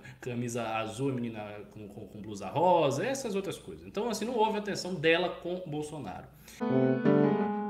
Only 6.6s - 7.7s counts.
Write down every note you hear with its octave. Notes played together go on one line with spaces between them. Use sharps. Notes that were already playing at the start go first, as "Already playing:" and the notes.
Already playing: A3 B3
C3
D3 G3 A3
G#3
G#3